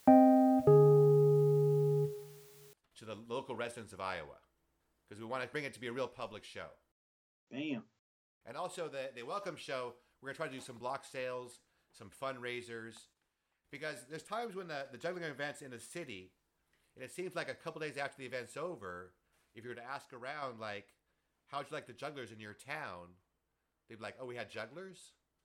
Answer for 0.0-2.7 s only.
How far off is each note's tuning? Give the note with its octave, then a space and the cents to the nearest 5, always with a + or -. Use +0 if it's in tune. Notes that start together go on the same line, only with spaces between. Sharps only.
C4 +0 D#5 +0 G5 +0
D3 +0 G#4 +0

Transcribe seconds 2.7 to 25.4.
to the local residents of Iowa. Because we want to bring it to be a real public show. Bam. And also the, the welcome show, we're going to try to do some block sales, some fundraisers. Because there's times when the, the juggling event's in a city, and it seems like a couple days after the event's over, if you were to ask around, like, how'd you like the jugglers in your town? They'd be like, oh, we had jugglers?